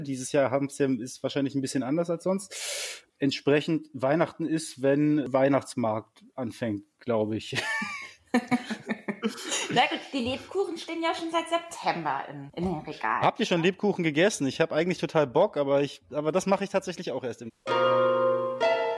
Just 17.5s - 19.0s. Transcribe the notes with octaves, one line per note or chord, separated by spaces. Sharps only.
B2 F4 A#4 C5
A#4 E5 A5